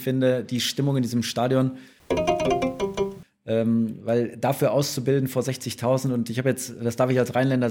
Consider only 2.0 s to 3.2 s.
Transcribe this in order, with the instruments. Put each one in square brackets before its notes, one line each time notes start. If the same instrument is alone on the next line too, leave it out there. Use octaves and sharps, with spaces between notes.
[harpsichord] F2
D#4
D#4 F4
D#4
C3
F4
C4
G3
G3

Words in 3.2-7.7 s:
ähm, weil dafür auszubilden vor 60.000 und ich habe jetzt, das darf ich als Rheinländer